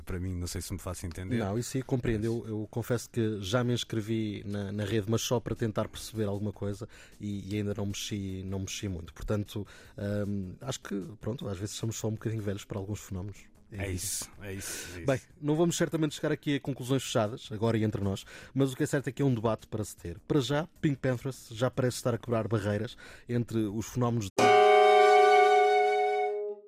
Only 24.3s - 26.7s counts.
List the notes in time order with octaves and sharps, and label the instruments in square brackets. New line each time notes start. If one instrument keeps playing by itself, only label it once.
[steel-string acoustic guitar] G#3 [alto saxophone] G4 [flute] F#5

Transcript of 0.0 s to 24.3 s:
para mim, não sei se me faço entender. Não, isso aí compreendo. Eu, eu confesso que já me inscrevi na, na rede, mas só para tentar perceber alguma coisa e, e ainda não mexi, não mexi muito. Portanto, hum, acho que, pronto, às vezes somos só um bocadinho velhos para alguns fenómenos. É isso, é isso. é isso. Bem, não vamos certamente chegar aqui a conclusões fechadas, agora e entre nós, mas o que é certo é que é um debate para se ter. Para já, Pink Panthers já parece estar a quebrar barreiras entre os fenómenos